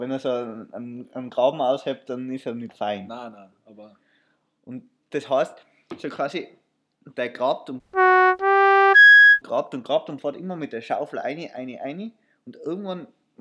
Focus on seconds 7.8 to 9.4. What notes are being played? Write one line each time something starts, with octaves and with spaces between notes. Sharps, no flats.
F#4
G4
G#6